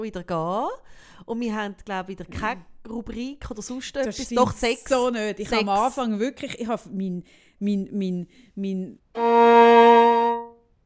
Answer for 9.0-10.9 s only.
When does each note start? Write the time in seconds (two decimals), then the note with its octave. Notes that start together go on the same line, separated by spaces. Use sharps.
9.22 A#3 A#5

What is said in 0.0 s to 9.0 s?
wieder gehen. Und wir haben, glaube ich, wieder keine Rubrik oder sonst Das etwas. Doch, sechs. so nicht. Ich habe am. Anfang wirklich, ich habe mein, mein, mein, mein